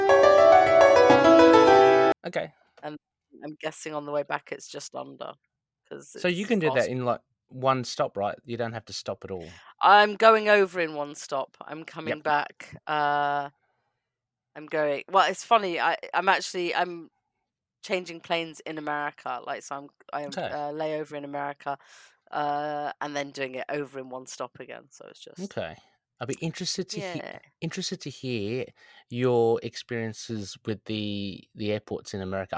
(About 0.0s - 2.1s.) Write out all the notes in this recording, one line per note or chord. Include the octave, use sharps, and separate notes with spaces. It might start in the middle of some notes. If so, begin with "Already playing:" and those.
Already playing: G4
C#5
D5
E5
F#5
E5
C#5
B4
C#4
E4
B4
A4
G4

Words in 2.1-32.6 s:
Okay. And I'm guessing on the way back, it's just under. Because So you can do that in like one stop, right? You don't have to stop at all. I'm going over in one stop. I'm coming back. Uh, I'm going. Well, it's funny. I I'm actually I'm changing planes in America. Like so, I'm I'm Okay. uh, layover in America, uh, and then doing it over in one stop again. So it's just Okay. I'd be interested to hear yeah. interested to hear your experiences with the the airports in America.